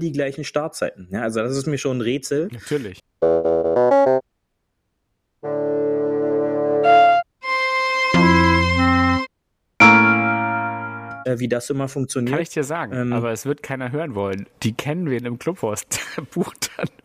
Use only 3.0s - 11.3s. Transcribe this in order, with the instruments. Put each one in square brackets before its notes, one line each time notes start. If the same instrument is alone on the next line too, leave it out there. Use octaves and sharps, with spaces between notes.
[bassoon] E2
E2
E2
B2
C#4
C3
[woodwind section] A2 D3
[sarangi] F5
[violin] C5 C6
[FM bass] F2 [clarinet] E4
[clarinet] C4
[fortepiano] A2 A#3 E6 [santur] C#4 F5 [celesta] D7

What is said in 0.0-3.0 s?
die gleichen Startzeiten. Ja, also das ist mir schon ein Rätsel, Natürlich.